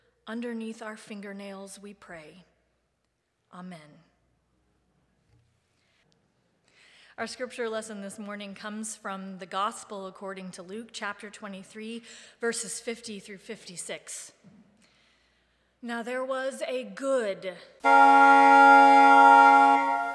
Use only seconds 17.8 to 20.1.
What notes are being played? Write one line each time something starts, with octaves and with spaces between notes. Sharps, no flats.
C#4 A#4 F5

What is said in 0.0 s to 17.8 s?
underneath our fingernails, we pray. Amen. Our scripture lesson this morning comes from the Gospel according to Luke chapter 23, verses 50 through 56. Now there was a good